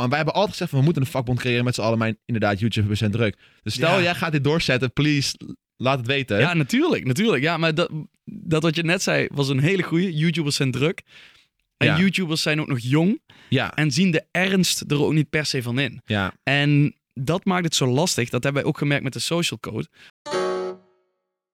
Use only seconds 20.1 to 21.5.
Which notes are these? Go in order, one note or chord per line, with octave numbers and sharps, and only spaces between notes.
D4
B2 F#3 A#3 C#4 D#4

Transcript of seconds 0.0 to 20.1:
En wij hebben altijd gezegd van, we moeten een vakbond creëren met z'n allen. Maar inderdaad, YouTubers zijn druk. Dus stel, Ja. jij gaat dit doorzetten, please, laat het weten. Ja, natuurlijk, natuurlijk. Ja, maar dat, dat wat je net zei was een hele goeie. YouTubers zijn druk. En Ja. YouTubers zijn ook nog jong ja, en zien de ernst er ook niet per se van in. ja. En dat maakt het zo lastig. Dat hebben wij ook gemerkt met de social code.